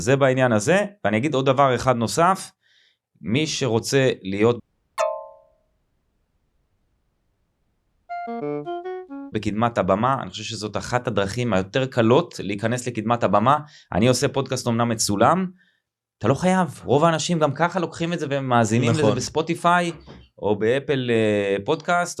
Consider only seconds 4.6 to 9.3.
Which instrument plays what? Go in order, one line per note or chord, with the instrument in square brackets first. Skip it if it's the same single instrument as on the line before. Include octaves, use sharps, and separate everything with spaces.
[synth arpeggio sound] C#5 D#5 E5 A5 C6
[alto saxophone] F5
A#3
D3
F4
F#4
C#4